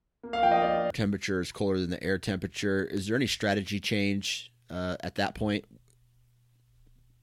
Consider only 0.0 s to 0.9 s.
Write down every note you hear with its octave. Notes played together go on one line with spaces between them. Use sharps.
A#3
F5
F3 G5
D#5
A#3 D5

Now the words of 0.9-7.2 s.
temperature is colder than the air temperature? Is there any strategy change uh, at that point